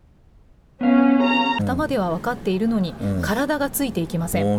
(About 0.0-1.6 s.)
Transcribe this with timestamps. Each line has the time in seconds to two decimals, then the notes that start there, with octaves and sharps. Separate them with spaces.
0.81 B3 C#4 F5
1.25 A#5